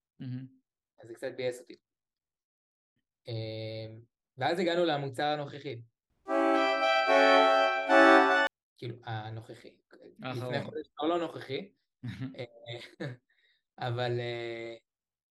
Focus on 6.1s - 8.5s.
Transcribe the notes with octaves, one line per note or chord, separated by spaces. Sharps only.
C#4 E4 G4
E5 G5
E5 G5
C#4 F#4 A4 E5 G5
C#4 E4 G4 F#5 A5
F#5 A5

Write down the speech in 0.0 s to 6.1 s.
מהמם. אז זה קצת ביאס אותי. אמ, ואז הגענו למוצר הנוכחי.